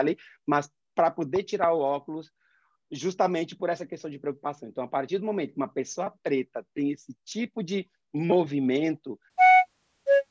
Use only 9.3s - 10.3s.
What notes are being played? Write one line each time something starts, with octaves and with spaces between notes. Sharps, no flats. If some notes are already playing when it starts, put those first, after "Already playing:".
F#5
C#5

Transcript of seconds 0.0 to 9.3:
a lei, mas para poder tirar o óculos, justamente por essa questão de preocupação. Então, a partir do momento que uma pessoa preta tem esse tipo de movimento,